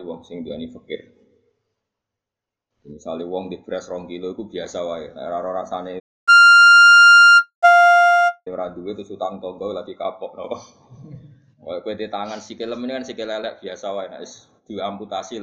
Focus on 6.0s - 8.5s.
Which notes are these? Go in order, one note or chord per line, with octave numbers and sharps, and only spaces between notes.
F6
F5